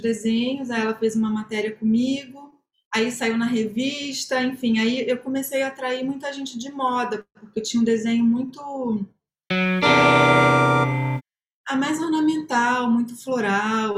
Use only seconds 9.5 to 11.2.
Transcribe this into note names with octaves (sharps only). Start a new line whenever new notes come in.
F#3
E2 C3 D4 A#4 D6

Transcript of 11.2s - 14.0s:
ah, mais ornamental, muito floral,